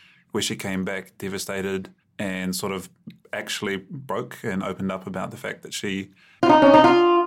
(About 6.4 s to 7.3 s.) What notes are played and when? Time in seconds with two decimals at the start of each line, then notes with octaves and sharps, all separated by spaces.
6.43 F4
6.49 D#4
6.62 C#4
6.74 D#4
6.84 F4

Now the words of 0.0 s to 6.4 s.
where she came back devastated and sort of actually broke and opened up about the fact that she